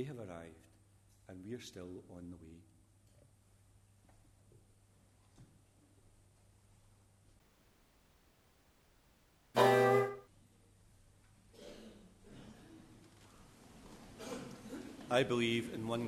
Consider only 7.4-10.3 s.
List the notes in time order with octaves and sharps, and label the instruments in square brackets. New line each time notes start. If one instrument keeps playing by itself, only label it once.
[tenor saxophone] B2 [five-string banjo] A3 B3 C4 [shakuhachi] G4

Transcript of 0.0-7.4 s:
have arrived, and we are still on the way.